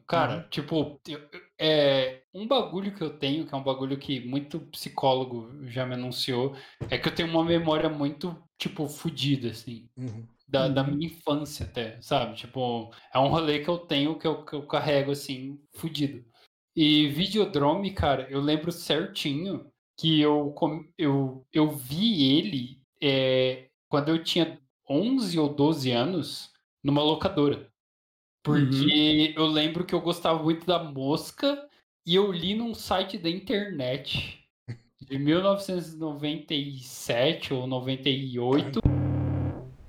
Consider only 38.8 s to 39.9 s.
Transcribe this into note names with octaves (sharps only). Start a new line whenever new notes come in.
F#2 C3 D4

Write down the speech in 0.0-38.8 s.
Cara, uhum. tipo, eu, é, um bagulho que eu tenho, que é um bagulho que muito psicólogo já me anunciou, é que eu tenho uma memória muito, tipo, fodida, assim. Uhum. Da, da, uhum. minha infância até, sabe? Tipo, é um rolê que eu tenho que eu, que eu carrego assim, fudido. E Videodrome, cara, eu lembro certinho que eu, eu, eu vi ele é, quando eu tinha 11 ou 12 anos numa locadora. Porque uhum. eu lembro que eu gostava muito da mosca e eu li num site da internet de 1997 ou 98.